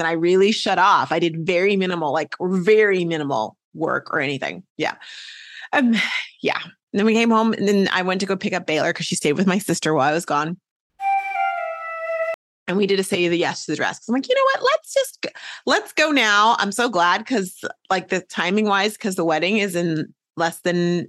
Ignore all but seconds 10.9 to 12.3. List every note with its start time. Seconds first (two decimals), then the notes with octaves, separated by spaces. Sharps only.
11.00 G5
11.18 G5
11.35 F5
11.53 F5
11.57 E5